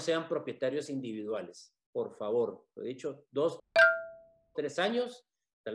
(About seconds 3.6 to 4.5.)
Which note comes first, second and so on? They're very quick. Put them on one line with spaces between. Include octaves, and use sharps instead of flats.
E5 G6 F6